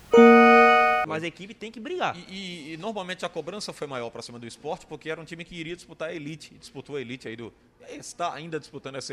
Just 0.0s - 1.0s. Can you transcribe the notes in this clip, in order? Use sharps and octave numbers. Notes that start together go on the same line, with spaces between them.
A#3 A#4 D#5 F#5